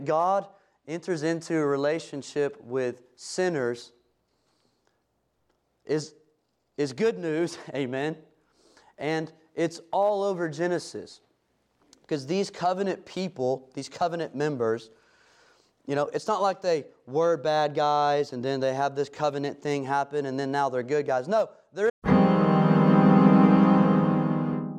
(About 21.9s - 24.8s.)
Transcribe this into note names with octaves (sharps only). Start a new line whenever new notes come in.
D#3 F3 G3 G#3 B3 C4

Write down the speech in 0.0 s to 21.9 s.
God enters into a relationship with sinners is, is good news, amen. And it's all over Genesis. Because these covenant people, these covenant members, you know, it's not like they were bad guys and then they have this covenant thing happen and then now they're good guys. No, they're